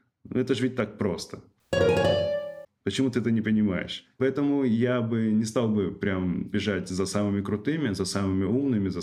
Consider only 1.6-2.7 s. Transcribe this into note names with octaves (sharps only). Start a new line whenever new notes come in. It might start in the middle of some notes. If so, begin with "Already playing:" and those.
C#5
A#4
G#5
C#5
D5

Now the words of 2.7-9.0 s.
Почему ты это не понимаешь? Поэтому я бы не стал бы прям бежать за самыми крутыми, за самыми умными, за